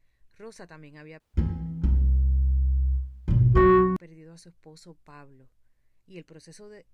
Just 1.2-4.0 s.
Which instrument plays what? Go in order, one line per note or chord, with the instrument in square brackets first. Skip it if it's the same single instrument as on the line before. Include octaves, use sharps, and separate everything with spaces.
[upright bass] E3 C4
C2
G#1 B2
[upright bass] F#3 C4 [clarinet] F#4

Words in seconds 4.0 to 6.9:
perdido a su esposo Pablo, y el proceso de,